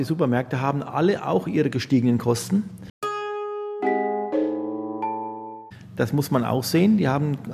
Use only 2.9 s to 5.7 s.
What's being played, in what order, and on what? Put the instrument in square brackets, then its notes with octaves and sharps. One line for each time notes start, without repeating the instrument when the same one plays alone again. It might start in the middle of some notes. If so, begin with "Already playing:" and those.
[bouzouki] G#4 [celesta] D#6
[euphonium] G#3 [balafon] C4 E4 G4 [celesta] F#5 G#5 B6
[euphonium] A2 [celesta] D#4 [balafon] A4 C5 C#5
[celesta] A5